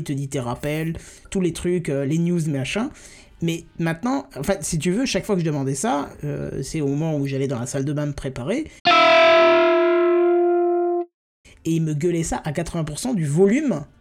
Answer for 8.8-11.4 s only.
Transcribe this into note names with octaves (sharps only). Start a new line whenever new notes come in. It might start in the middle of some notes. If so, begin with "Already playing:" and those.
F4 E5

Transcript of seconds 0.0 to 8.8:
il te dit tes rappels, tous les trucs, les news machin. Mais maintenant, enfin, si tu veux, chaque fois que je demandais ça, c'est au moment où j'allais dans la salle de bain me préparer,